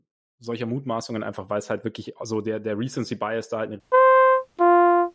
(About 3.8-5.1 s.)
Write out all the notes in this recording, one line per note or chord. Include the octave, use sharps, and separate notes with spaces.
C5
F4